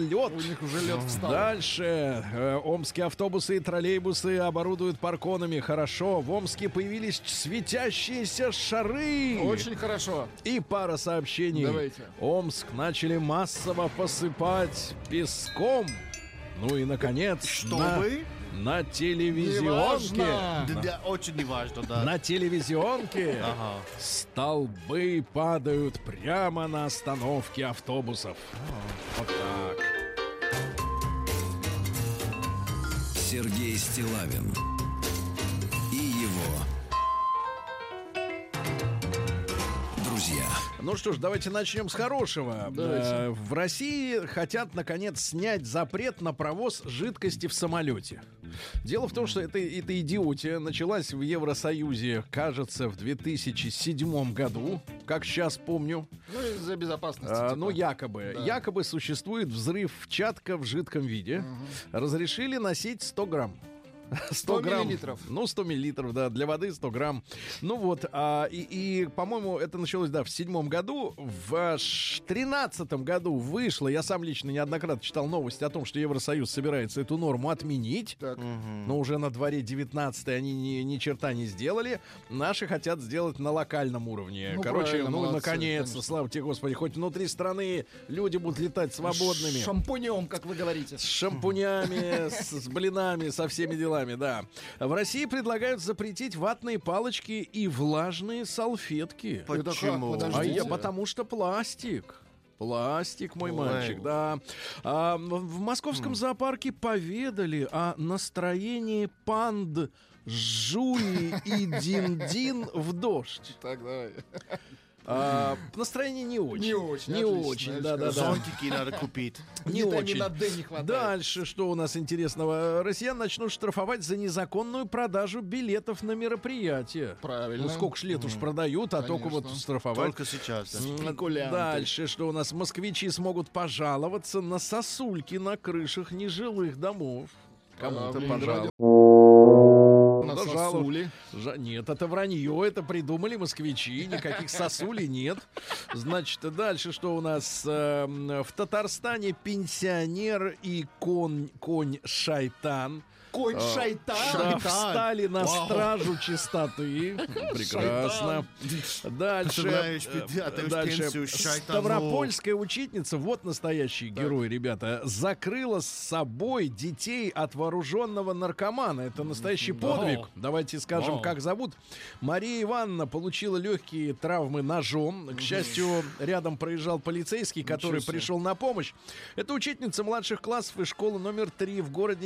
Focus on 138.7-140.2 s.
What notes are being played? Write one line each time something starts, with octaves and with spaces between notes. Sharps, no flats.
A#2
B2